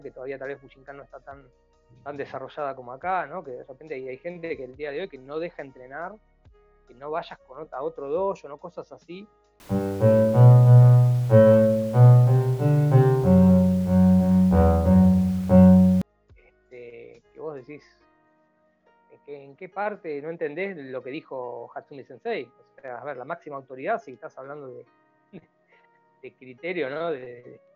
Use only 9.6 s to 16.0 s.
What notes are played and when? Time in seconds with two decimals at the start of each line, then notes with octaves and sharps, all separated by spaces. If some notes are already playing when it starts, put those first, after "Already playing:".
9.69 G2
10.01 A2
10.34 B2
10.65 B2
11.30 A2
11.94 B2
12.26 C3
12.59 D3
12.91 C3
13.23 F#2
13.87 F#2
14.19 F#2
14.52 E2
14.84 F#2
15.49 F#2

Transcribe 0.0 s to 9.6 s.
que todavía tal vez Fujinkan no está tan, desarrollada como acá, ¿no? que de repente hay, gente que el día de hoy que no deja entrenar, que no vayas con a otro dojo, no cosas así,